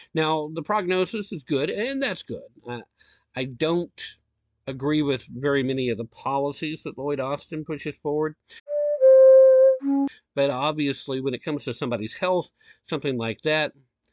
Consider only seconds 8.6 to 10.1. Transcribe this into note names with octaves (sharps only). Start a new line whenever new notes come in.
D5
C5
C#4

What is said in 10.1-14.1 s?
but obviously, when it comes to somebody's health, something like that,